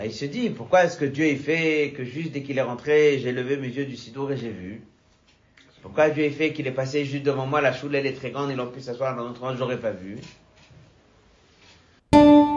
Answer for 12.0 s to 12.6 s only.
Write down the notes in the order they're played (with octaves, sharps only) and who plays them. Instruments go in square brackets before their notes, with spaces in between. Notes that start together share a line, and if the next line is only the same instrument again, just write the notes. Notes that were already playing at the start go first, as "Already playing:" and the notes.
[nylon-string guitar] D4